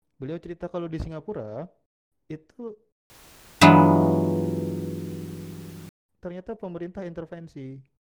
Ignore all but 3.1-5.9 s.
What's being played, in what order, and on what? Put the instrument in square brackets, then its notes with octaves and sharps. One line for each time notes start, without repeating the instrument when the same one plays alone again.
[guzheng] G2 E3 F#3 G#3 B3 F4